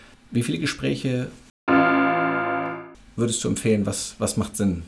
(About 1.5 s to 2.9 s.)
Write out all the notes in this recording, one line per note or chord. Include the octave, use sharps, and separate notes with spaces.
A1 F4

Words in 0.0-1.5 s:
Wie viele Gespräche